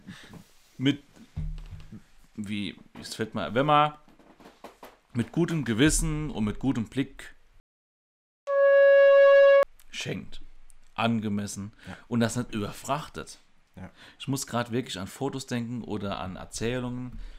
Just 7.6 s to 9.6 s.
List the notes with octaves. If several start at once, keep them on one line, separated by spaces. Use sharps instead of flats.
C#5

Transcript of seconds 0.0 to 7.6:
mit, wie, es fällt mal, wenn man mit gutem Gewissen und mit gutem Blick